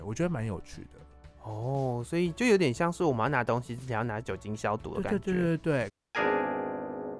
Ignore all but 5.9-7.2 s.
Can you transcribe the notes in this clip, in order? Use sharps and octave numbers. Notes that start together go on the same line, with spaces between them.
G#1 E2 D4 G#4 A#4 G#5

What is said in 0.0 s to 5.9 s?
我觉得蛮有趣的。哦，所以就有点像是我们要拿东西之前要拿酒精消毒的感觉，对对对对。